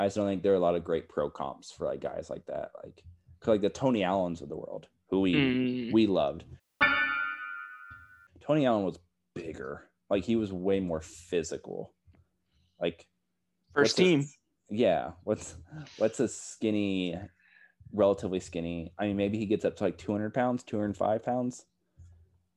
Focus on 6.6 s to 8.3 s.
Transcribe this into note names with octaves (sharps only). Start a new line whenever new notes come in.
D#6 F6 F#6 A6 C#7 D7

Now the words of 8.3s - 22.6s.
Tony Allen was bigger. Like he was way more physical. Like first what's a- team. yeah. What's what's a skinny, relatively skinny? I mean, maybe he gets up to like 200 pounds, 205 pounds.